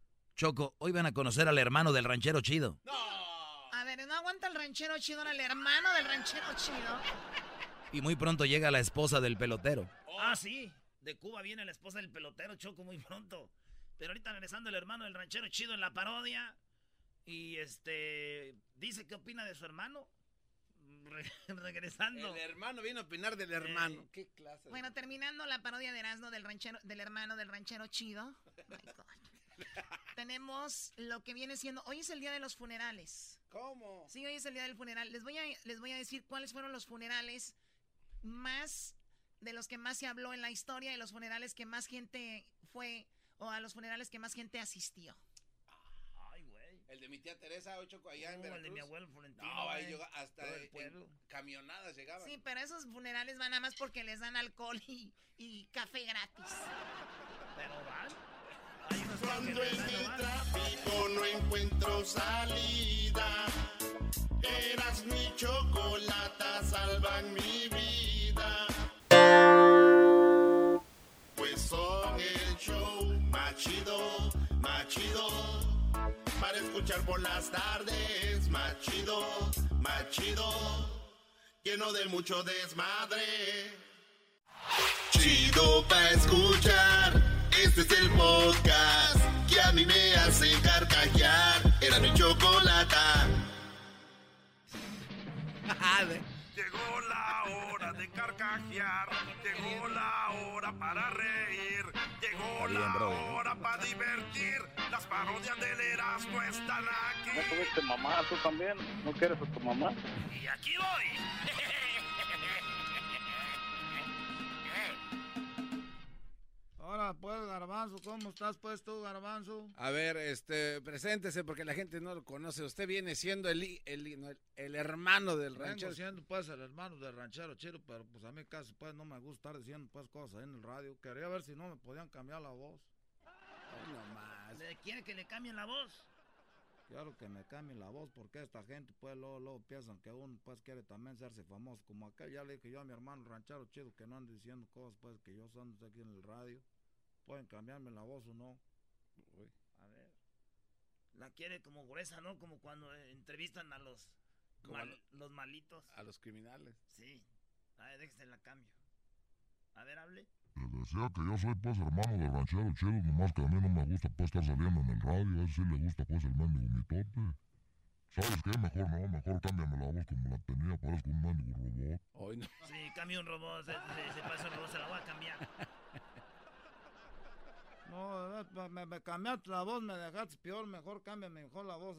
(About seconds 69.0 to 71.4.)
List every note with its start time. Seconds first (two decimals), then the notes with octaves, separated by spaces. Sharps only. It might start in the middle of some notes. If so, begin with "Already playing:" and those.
69.11 F3 D4